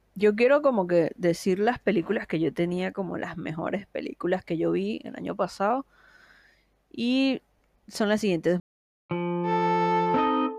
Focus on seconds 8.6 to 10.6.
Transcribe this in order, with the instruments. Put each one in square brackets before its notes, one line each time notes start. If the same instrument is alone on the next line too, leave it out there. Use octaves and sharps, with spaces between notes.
[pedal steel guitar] F3
[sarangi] A4
[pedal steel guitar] C4 D#4 D#5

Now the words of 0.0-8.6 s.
Yo quiero como que decir las películas que yo tenía como las mejores películas que yo vi el año pasado. Y son las siguientes.